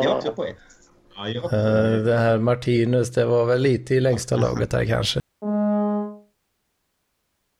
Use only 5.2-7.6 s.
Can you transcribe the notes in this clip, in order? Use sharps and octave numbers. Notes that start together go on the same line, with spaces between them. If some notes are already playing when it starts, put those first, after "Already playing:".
G#3